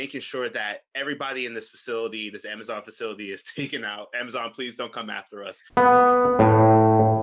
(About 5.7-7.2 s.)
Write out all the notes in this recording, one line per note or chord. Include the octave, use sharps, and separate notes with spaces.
B3
A2